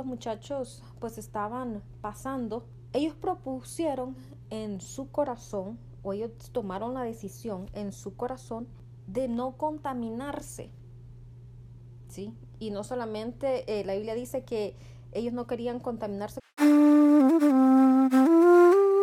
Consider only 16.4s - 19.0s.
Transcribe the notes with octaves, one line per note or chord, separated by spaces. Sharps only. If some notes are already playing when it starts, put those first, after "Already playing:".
D4
C4
E4
D4
C4
C4
E4
F4
G4